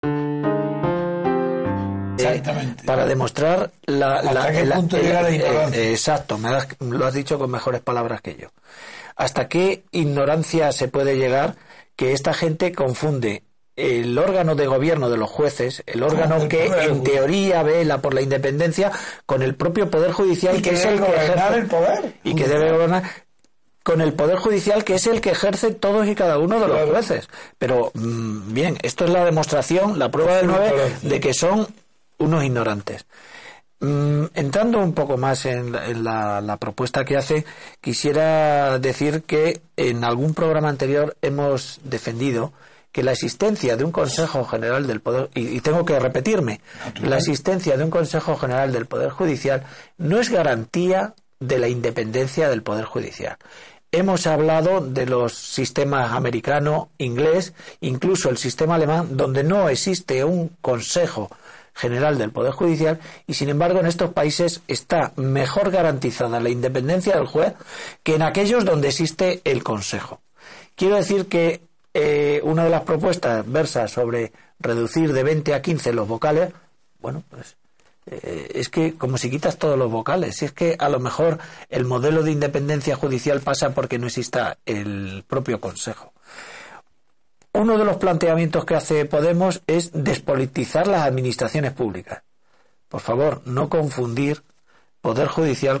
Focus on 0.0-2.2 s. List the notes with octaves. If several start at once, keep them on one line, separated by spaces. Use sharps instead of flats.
D3
G#3 D#4
F3
C4 G4
G2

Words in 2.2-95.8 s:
Exactamente. para demostrar la, ¿Hasta la- qué la- punto la eh, ignorancia? exacto, me has- lo has dicho con mejores palabras que yo. ¿Hasta qué ignorancia se puede llegar que esta gente confunde el órgano de gobierno de los jueces, el órgano que en teoría vela por la independencia, con el propio poder judicial Y que que es el que gobernar ejerce- el poder y que debe gobernar con el poder judicial que es el que ejerce todos y cada uno de los jueces. Pero mm, bien, esto es la demostración, la prueba del Sí, 9 claro. de que son unos ignorantes. Mm, entrando un poco más en, la, en la- la propuesta que hace, quisiera decir que en algún programa anterior hemos defendido que la existencia de un Consejo General del Poder, y, y tengo que repetirme, la existencia de un Consejo General del Poder Judicial no es garantía de la independencia del Poder Judicial. Hemos hablado de los sistemas americano, inglés, incluso el sistema alemán, donde no existe un Consejo General del Poder Judicial y sin embargo en estos países está mejor garantizada la independencia del juez que en aquellos donde existe el Consejo. Quiero decir que eh, una de las propuestas versa sobre reducir de 20 a 15 los vocales, bueno, pues eh, es que como si quitas todos los vocales, es que a lo mejor el modelo de independencia judicial pasa porque no exista el propio Consejo. Uno de los planteamientos que hace Podemos es despolitizar las administraciones públicas. Por favor, no confundir poder judicial